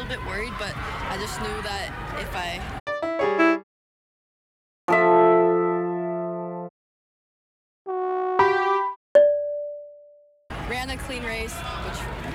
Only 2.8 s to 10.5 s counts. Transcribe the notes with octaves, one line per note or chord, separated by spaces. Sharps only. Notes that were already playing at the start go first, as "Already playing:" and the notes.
D5
E4
G3 G#4 C#5
E4
F3 A4 E5
F#4
G4 B5
D5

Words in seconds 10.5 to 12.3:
ran a clean race, which